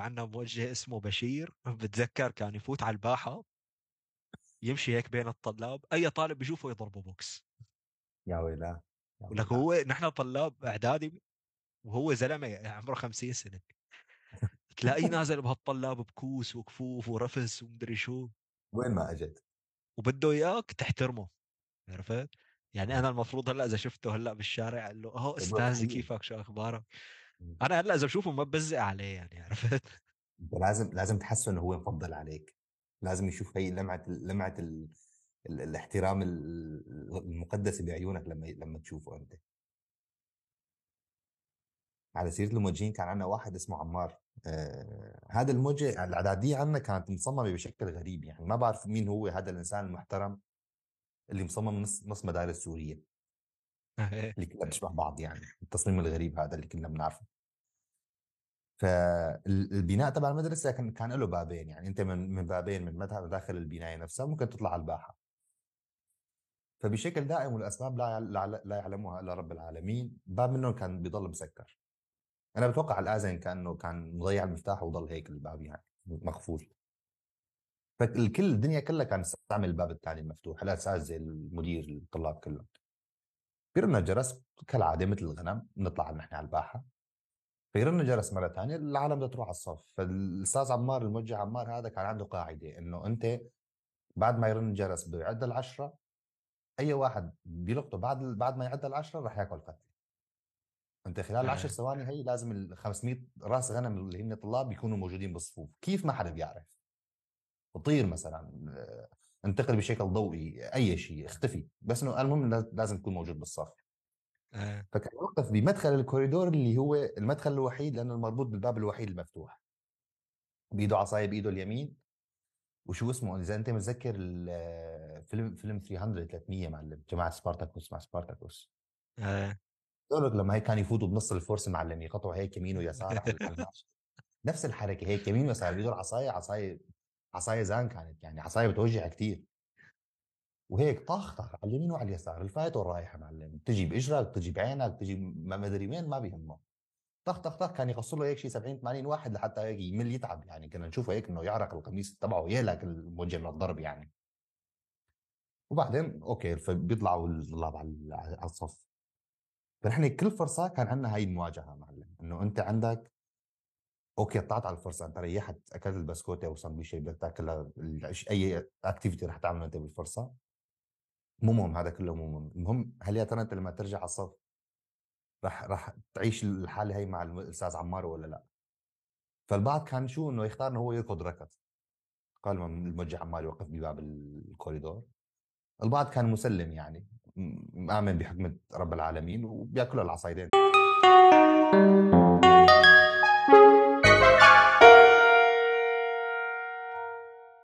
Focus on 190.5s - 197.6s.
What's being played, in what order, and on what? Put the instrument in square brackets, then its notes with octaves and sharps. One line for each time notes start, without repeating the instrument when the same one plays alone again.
[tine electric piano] G4
D#6
F#4
D#4
G3
F2
F#4
D#5
G#6
[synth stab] G#5
C#4 G#4
G#1 D#5 C#6 F#6 B6 C#7
C5 E5
G#5 C#6 D6 F6 F#6 A6
[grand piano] A#4 F5 F#5